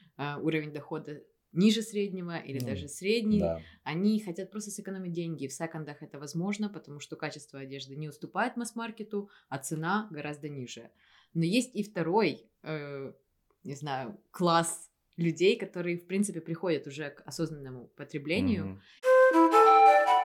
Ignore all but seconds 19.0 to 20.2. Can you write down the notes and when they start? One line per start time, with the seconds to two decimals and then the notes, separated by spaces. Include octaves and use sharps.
19.05 C5
19.33 E4
19.52 A4 G#5
19.65 G5
19.87 D5
20.07 F#5 B5